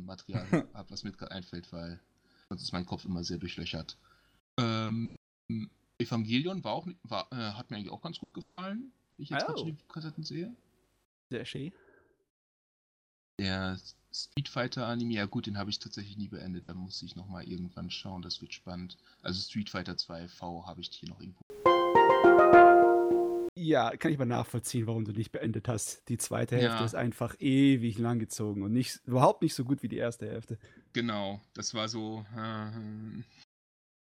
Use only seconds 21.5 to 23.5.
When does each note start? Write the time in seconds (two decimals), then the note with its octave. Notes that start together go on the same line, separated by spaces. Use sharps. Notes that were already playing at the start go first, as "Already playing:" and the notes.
Already playing: G#4
21.66 F4 C5 C6
21.95 G4 A#4 A#5
22.09 C5 C6
22.24 F4 G4 F5
22.39 D#5
22.53 F4 A#4 F5
22.82 A#4
23.11 F4